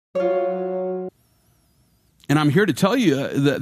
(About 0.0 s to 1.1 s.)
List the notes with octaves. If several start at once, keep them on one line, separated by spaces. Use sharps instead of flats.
F#3 F4 C#5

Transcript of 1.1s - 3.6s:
And I'm here to tell you that,